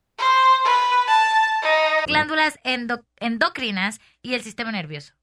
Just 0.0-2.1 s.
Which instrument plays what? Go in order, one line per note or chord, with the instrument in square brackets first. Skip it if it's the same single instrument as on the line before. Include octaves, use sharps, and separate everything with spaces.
[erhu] C5
B4
A5
D#4